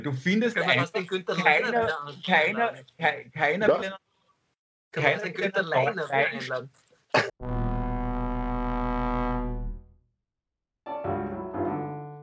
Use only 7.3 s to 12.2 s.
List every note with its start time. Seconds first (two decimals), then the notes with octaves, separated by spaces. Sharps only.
7.41 D#1 B2
10.86 C#4 D5 A5
11.04 C#2 G2 F#4
11.32 F#3 E4
11.54 G#1 G2 F#3 F4 B4
11.67 D3